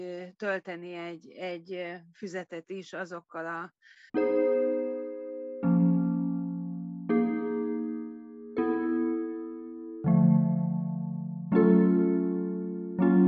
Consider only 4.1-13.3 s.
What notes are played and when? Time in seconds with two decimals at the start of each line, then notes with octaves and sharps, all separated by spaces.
4.14 B3 D#4 G#4 C5
5.63 F3 A#3 C#4
7.09 A#3 D#4 G#4
8.57 B3 E4 A4
10.04 D3 F3 A3
11.52 F#3 A3 C#4 F4 A4
12.99 F#3 A#3 C#4 F4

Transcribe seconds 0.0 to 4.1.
tölteni egy, egy füzetet is azokkal a